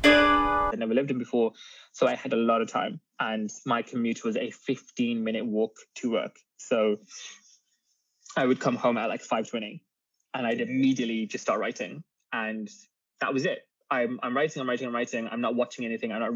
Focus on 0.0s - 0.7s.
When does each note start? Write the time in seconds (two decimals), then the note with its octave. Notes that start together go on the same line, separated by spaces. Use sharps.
0.04 D4 G#4 B4 D5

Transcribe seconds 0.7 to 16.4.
I'd never lived in before. So I had a lot of time, and my commute was a 15 minute walk to work. So I would come home at like 5:20, and I'd immediately just start writing, and that was it. I'm I'm writing, I'm writing, I'm writing. I'm not watching anything. I'm not